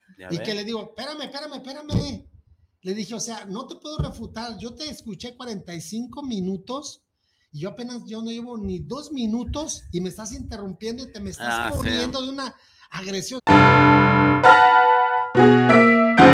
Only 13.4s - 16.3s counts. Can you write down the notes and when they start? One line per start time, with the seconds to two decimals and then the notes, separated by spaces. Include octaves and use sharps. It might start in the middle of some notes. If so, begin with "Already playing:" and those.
13.47 F1 G2 A5
14.43 B4 F#5 A5 F6 A#6
15.35 B2 F#4 G#4
15.69 A#3 E5 B6 D7
16.17 F#1 C#3 F3 F#5 G6 D7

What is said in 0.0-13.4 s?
Ya y que le digo, espérame, espérame, espérame. Le dije, o sea, no te puedo refutar. Yo te escuché 45 minutos y yo apenas, yo no llevo ni dos minutos y me estás interrumpiendo y te me estás Ah, corriendo de una agresión.